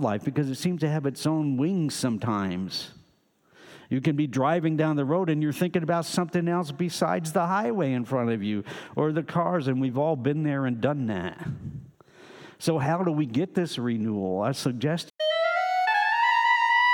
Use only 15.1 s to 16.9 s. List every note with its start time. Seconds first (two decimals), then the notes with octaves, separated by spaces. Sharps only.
15.20 D#5
15.31 E5
15.44 F5
15.56 F#5
15.87 A5
15.94 G#5
16.03 A5
16.12 A#5
16.23 B5
16.31 A#5
16.45 B5
16.56 A#5
16.70 B5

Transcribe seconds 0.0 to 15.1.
life because it seems to have its own wings sometimes. You can be driving down the road and you're thinking about something else besides the highway in front of you or the cars, and we've all been there and done that. So, how do we get this renewal? I suggest